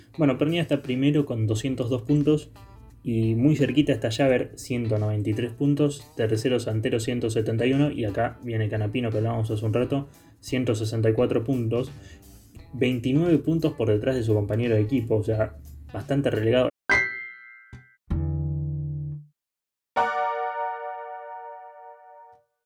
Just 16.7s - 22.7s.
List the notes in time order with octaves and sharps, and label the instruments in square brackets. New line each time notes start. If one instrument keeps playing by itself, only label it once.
[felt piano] G6 B6 C7
[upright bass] E2 D3
[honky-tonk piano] A#4 D5 F#5 A#5 D6 F#6